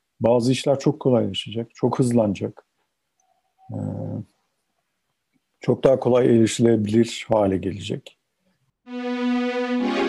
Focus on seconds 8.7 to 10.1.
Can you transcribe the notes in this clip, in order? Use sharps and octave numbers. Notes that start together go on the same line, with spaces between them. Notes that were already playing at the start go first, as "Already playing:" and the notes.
B3
G#3 C#4 F4 G4 G#4 C#5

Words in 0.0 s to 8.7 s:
Bazı işler çok kolaylaşacak, çok hızlanacak. E, çok daha kolay erişilebilir hale gelecek.